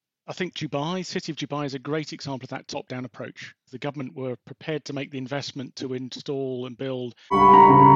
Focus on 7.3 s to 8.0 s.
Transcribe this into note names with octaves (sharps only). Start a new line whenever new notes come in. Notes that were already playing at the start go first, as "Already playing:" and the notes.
Already playing: C#2 G3 B5 C#6
A#5
C#3